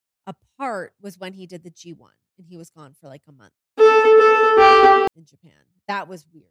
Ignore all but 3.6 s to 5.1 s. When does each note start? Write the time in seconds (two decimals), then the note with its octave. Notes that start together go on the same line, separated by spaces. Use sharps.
3.79 A4
4.18 A4
4.58 G4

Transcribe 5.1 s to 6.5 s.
in Japan. That was weird.